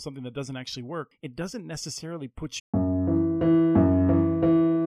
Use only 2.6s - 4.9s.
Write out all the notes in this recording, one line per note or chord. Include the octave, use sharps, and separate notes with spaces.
F#2
E3
E3
F#2
E3
E3